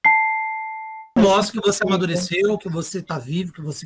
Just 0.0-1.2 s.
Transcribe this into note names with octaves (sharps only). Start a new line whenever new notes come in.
A5 C7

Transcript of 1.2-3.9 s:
mostra que você amadureceu, que você está vivo, que você